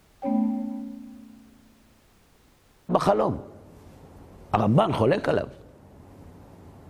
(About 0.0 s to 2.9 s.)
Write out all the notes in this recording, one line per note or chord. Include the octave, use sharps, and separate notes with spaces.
A3 B3 C#4 C#5 G5